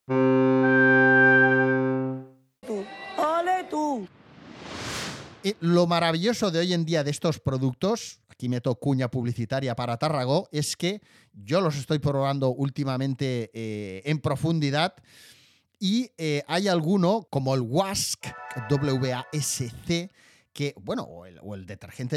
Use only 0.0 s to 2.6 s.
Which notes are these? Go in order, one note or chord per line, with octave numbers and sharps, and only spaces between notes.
C3
G5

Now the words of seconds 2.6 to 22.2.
tú! ¡Ole tú! Lo maravilloso de hoy en día de estos productos, aquí meto cuña publicitaria para Tarragó, es que yo los estoy probando últimamente eh, en profundidad. Y eh, hay alguno como el WASC, W-A-S-C, que, bueno, o el, o el detergente